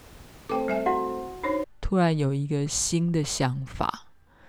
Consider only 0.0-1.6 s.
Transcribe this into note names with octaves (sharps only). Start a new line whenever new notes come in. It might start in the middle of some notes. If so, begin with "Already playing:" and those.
A3 C4 C5 G5 D6
G3 E5 G#5
E4 F#4 F#5
D4 D#4 C5 C#5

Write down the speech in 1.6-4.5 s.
突然有一个新的想法，